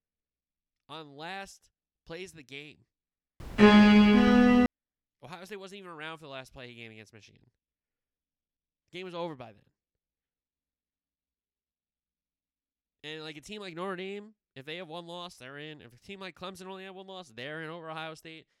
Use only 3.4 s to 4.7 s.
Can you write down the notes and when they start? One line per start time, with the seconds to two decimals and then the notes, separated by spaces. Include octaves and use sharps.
3.59 G#3
4.14 B3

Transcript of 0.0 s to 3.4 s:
on last plays of the game.